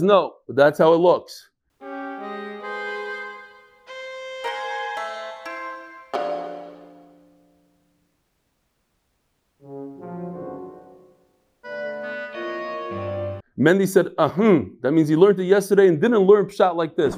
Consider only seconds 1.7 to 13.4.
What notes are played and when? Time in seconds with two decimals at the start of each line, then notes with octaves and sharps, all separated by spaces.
1.83 C#4 G4
2.22 G#3 D#5
2.64 G#4 B4 C5
3.87 C5
4.44 A#4 F#5 G#5 C6
4.97 A3
5.45 E4 C5
6.14 D3 F3 F#3
9.63 C#3
9.97 A#1 F3 F#3
10.32 G#1 C#2 F#2 D3 F#4 C5
11.64 B2 D3 A3 B4 D5
12.03 B3
12.35 F2 E3 A#3 F4 C#5 D#5
12.91 G2 B2 C4 D5